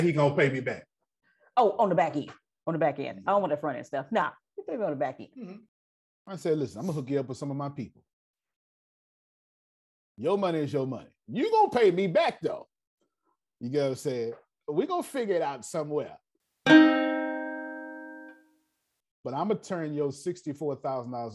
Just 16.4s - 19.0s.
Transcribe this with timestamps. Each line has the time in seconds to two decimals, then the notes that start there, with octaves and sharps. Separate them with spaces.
16.66 C4 D#4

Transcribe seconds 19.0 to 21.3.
But I'm gonna turn your $64,000